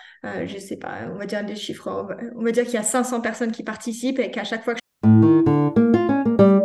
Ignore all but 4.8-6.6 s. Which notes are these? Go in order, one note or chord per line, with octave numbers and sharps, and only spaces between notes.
A2
D#3
D3
A#3
F4
C#4
A#3
G3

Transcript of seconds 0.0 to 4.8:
euh, je sais pas, on va dire des chiffres, on va, dire qu'il y a 500 personnes qui participent et qu'à chaque fois que